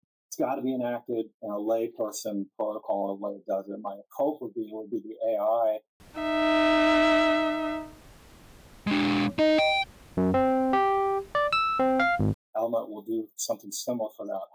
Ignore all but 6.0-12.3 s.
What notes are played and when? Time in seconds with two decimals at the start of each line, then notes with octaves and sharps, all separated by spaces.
6.20 D#4 E5
8.87 G#3 D4
9.39 D#4 D#5
9.59 G5
10.17 F#2
10.34 C4
10.73 G4
11.35 D5
11.53 E6
11.80 C4
12.00 F5
12.19 G#1